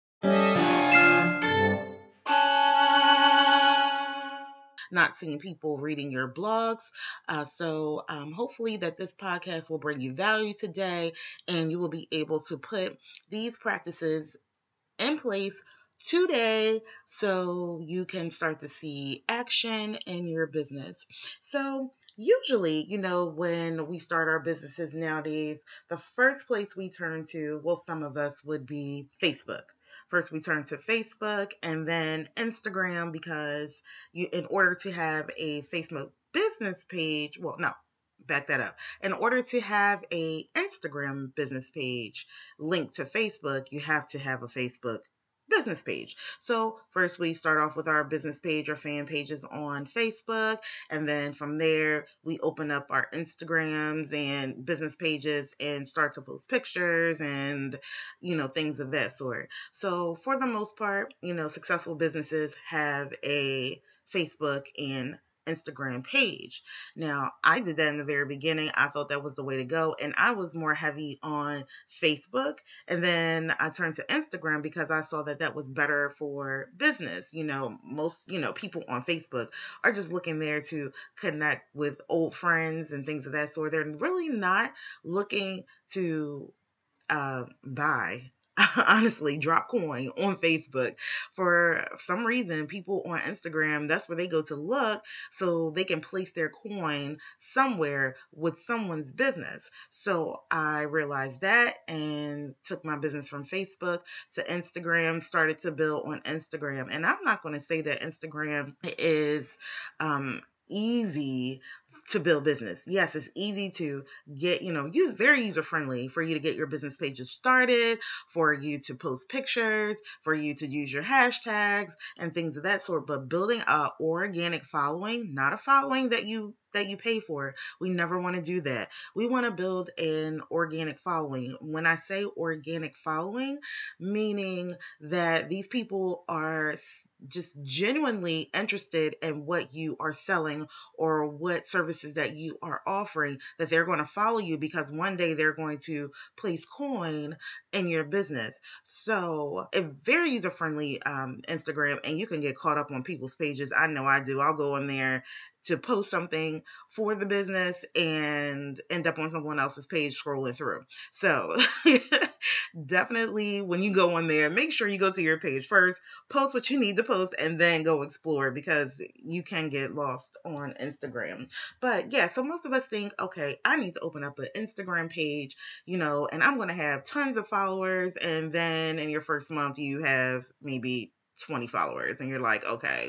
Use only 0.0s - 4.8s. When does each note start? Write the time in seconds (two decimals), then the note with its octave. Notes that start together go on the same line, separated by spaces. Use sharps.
0.23 G3 C#4 A4 D#5 E5
0.56 F3 D4 F4 F#5 G#5
0.92 F6 C7 E7
1.43 G2 C3 A4
2.27 C#4 A5 F#6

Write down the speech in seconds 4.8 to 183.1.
not seeing people reading your blogs. Uh, so um, hopefully that this podcast will bring you value today and you will be able to put these practices in place today so you can start to see action in your business. So, usually, you know, when we start our businesses nowadays, the first place we turn to, well, some of us would be Facebook. First, we turn to Facebook and then Instagram because you, in order to have a Facebook business page, well, no, back that up. In order to have a Instagram business page linked to Facebook, you have to have a Facebook business page. So first we start off with our business page or fan pages on Facebook and then from there we open up our Instagrams and business pages and start to post pictures and you know things of that sort. So for the most part, you know successful businesses have a Facebook and Instagram page. Now, I did that in the very beginning. I thought that was the way to go. And I was more heavy on Facebook. And then I turned to Instagram because I saw that that was better for business. You know, most, you know, people on Facebook are just looking there to connect with old friends and things of that sort. They're really not looking to uh, buy honestly drop coin on Facebook. For some reason, people on Instagram, that's where they go to look so they can place their coin somewhere with someone's business. So I realized that and took my business from Facebook to Instagram, started to build on Instagram. And I'm not going to say that Instagram is um, easy to build business. Yes, it's easy to get, you know, use very user friendly for you to get your business pages started, for you to post pictures, for you to use your hashtags and things of that sort. But building a organic following, not a following that you that you pay for. We never want to do that. We want to build an organic following. When I say organic following, meaning that these people are just genuinely interested in what you are selling or what services that you are offering, that they're going to follow you because one day they're going to place coin in your business. So, a very user friendly um, Instagram, and you can get caught up on people's pages. I know I do. I'll go on there to post something for the business and end up on someone else's page scrolling through. So definitely when you go on there, make sure you go to your page first, post what you need to post, and then go explore because you can get lost on Instagram. But yeah, so most of us think, okay, I need to open up an Instagram page, you know, and I'm going to have tons of followers. And then in your first month, you have maybe 20 followers and you're like, okay,